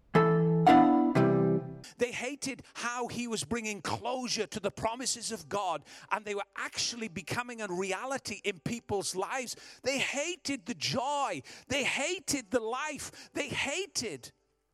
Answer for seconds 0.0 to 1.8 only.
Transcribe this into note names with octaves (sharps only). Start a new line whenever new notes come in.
E3 A4
B3 D4 E4 D5 F5 F#5
C3 E3 G3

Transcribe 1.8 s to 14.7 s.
They hated how he was bringing closure to the promises of God. And they were actually becoming a reality in people's lives. They hated the joy. They hated the life. They hated